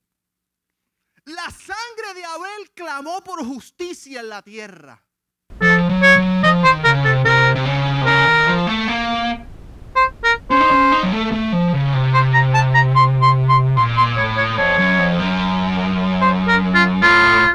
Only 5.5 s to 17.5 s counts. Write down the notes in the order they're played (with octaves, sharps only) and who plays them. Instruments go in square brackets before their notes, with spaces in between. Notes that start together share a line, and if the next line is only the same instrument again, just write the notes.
[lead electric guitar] F3 [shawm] A4
[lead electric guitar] F#3
[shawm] C#5
[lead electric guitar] F#3
[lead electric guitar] F3 [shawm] D#5
[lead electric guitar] D#3 [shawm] C5
[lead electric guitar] C#3 [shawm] A#4
[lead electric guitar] C3 [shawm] A4
[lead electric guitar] C3 [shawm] A#4
[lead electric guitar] C3
C#3
C3
[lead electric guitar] C#3 [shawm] A#4
[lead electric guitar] D#3
F3
A3
A#3
[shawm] C5
A#4
[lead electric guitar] C#4 [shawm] C5
[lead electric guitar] D#4
C#4
D#4
F#3
A3
A3
F3
C#3
C3
[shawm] C5
A#5
A5
A#5
C6
C6
C6
[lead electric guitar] A#2 [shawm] C6
[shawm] C6
[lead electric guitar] A2 [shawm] C#5
[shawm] C#5
[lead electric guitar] F2 [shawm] C#5
[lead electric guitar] F#2
F2
F#2
[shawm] C5
A#4
F4
[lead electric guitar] A2 [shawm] F4